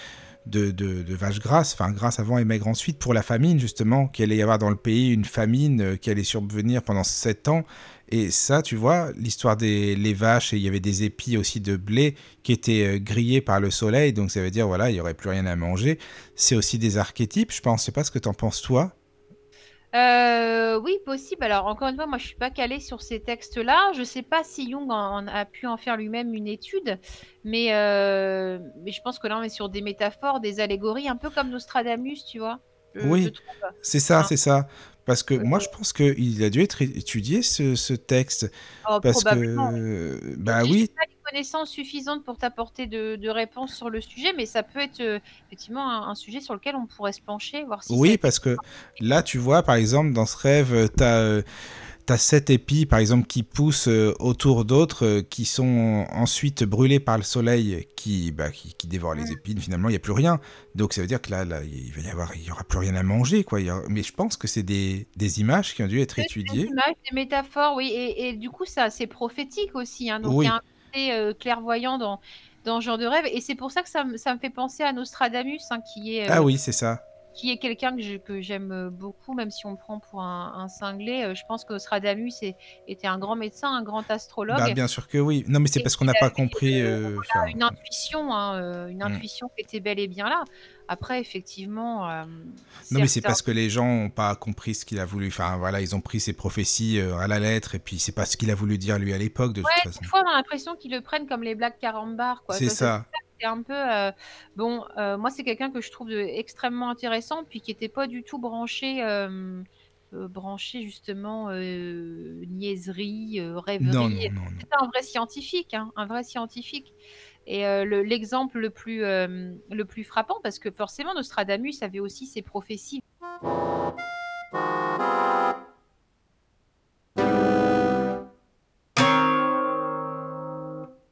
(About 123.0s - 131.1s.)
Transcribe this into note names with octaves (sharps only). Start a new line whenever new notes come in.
F4
F2 A#2 C#3 E3
F5
D#3 F3 G#3 F#4
G3 B3 C4 F4 G#4
C2 G#2 G3 B3
D#3 C4 C#5